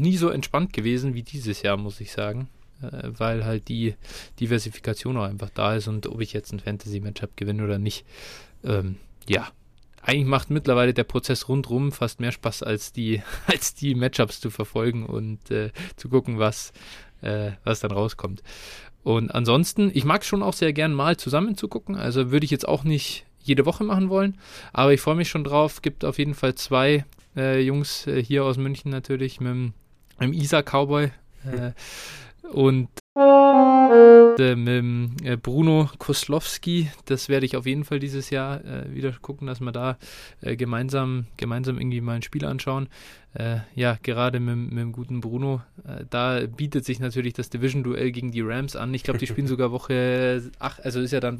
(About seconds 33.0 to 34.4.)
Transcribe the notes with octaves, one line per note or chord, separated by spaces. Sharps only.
C#4
C4
A#3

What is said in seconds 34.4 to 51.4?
äh, mit äh, Bruno Koslowski, das werde ich auf jeden Fall dieses Jahr äh, wieder gucken, dass wir da äh, gemeinsam, gemeinsam irgendwie mal ein Spiel anschauen. Äh, ja, gerade mit, mit dem guten Bruno, äh, da bietet sich natürlich das Division-Duell gegen die Rams an. Ich glaube, die spielen sogar Woche 8, also ist ja dann